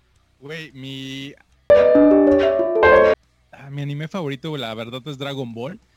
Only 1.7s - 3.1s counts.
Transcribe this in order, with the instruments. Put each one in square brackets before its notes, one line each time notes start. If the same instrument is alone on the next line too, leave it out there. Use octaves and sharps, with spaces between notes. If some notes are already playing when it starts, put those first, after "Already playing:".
Already playing: [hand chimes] B4 [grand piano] D5
[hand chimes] D#5
D4
G4
C#5
E5
F4
A4
[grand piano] C5
[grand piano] C#5 [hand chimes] D#5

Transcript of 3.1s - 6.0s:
ah, mi anime favorito, la verdad, es Dragon Ball.